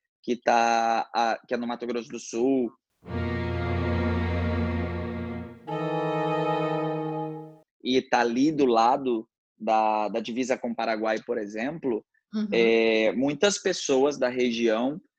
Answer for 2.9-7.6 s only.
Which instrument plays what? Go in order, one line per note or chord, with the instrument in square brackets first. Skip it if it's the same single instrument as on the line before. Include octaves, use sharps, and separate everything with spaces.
[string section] F2 B2 A#3
[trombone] D#3 [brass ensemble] E3 [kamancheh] A4 D#5 [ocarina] G#5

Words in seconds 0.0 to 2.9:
que tá que é no Mato Grosso do Sul